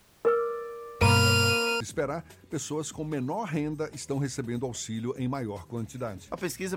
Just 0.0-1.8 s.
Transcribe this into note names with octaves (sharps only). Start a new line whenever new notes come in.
A#4 B4 D5 E6
G2 B2 A#3 B4 B5 C6 F6 D#7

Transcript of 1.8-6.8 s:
esperar, pessoas com menor renda estão recebendo auxílio em maior quantidade. A pesquisa